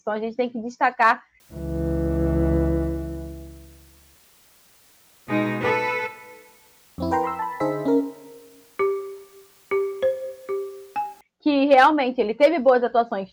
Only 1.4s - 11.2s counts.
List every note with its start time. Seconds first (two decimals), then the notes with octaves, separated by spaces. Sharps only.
1.53 C#2 E3
5.28 B2 G#3 D#4
5.60 A4 B4
6.98 F2 C4 E4
7.11 A#4 B4 G5 A#5 C6
7.24 B5 C6 E6
7.39 A5 B5
7.60 D3 D#4 G#4 C5 E5 B6
7.85 C#4 A#4
8.79 G4
9.71 G4
10.02 C5
10.49 G4
10.96 G#5